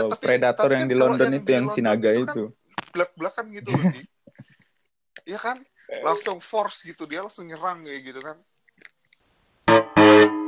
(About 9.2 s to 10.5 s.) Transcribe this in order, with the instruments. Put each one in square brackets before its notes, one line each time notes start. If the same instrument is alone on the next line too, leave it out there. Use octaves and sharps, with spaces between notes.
[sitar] A2
G#2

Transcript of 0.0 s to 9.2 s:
eh, tapi- predator tapi yang kan di London yang itu di yang London Sinaga itu kan itu. belak-belakan gitu. Iya kan langsung force gitu dia langsung nyerang kayak gitu kan